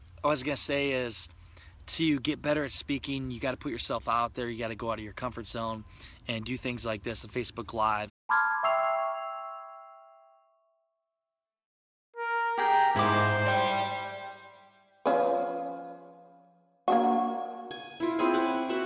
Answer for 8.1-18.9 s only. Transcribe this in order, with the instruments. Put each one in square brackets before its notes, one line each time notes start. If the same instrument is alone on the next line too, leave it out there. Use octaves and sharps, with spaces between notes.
[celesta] A5 B5 C6 D6 F6 G#6
E5 G5 C#6 E6 C7 F7
[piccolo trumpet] A#4
[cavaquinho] G4 G#4 G5 [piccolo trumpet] A#5
[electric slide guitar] G#2 [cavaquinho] E4 D6 [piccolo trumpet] C5
[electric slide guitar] D5 G5
[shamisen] F3 C#4 B4
A#3 D4 F#4
[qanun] G#5
E4 F4
C4 E4 G#4 C#5
F#5 G#5 D6
F#4 E5 F#5